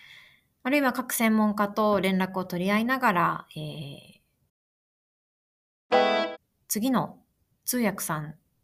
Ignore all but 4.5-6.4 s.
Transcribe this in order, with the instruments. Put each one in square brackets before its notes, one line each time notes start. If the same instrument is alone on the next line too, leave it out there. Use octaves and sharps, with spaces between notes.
[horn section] G#3 A3 B3 [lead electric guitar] E4 [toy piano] B4 D#5 G5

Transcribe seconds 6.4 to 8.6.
次の通訳さん